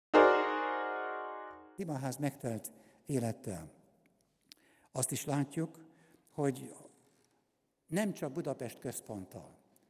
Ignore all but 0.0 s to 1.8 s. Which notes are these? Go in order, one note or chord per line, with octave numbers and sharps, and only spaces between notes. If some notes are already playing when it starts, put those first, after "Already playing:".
D#4 F#4 G#4 A#4 C5 D5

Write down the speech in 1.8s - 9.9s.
imaház megtelt élettel. Azt is látjuk, hogy nem csak Budapest központtal.